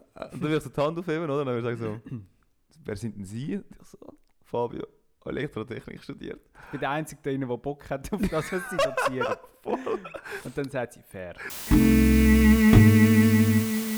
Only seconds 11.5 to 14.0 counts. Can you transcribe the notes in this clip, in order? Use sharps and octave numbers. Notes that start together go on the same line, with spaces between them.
C2 A3 D#4
G#2 A#3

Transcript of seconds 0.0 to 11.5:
dann würde ich so die Hand aufheben, oder? Und dann würde ich sagen so, wer sind denn Sie? Und ich so, Fabio, Elektrotechnik studiert. Ich bin der Einzige da der Bock hat auf das, was sie dozieren. Und dann sagt sie, fair.